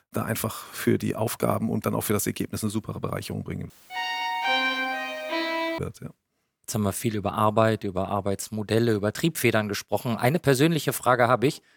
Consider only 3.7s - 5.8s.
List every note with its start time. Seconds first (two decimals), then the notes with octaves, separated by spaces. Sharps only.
3.92 F#5 A#5
4.42 C4 G5
4.93 D#5
5.30 E4